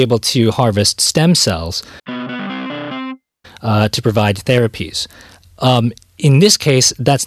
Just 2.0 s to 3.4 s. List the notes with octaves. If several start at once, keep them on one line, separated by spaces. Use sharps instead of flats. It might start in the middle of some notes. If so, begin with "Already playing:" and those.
C3 B3
B3
G3
C4
C3 D4
C4